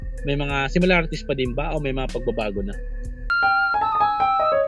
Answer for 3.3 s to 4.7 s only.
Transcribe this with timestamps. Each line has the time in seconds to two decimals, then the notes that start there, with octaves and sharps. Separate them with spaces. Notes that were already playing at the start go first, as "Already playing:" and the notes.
Already playing: F6
3.43 G5
3.74 G#5
3.81 A5 E6
3.92 A5 D#6
4.00 G#5 E6
4.20 G5
4.39 D#5
4.52 C#5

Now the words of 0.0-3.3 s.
May mga similarities pa din ba o may mga pagbabago na?